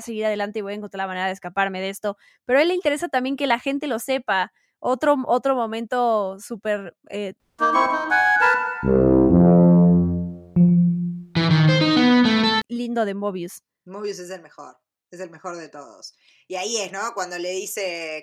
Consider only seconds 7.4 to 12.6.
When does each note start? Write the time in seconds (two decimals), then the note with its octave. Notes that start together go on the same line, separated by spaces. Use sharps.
7.60 A#3 D#4
7.74 C4 E4 C#6
7.91 D#4
8.11 F#5 G#5
8.41 A#4 B4 A5
8.84 C2
9.30 F2
10.56 F3
11.36 E3
11.51 D#3
11.69 C5
11.81 D#4
11.96 B3
12.25 A3
12.43 A4